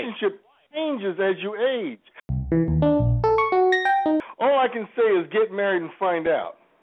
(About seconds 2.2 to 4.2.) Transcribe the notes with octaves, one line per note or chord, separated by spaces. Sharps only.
C2
E3
D#2
D4
A#1
A4
C#6
F#4
A#6
G5
D#4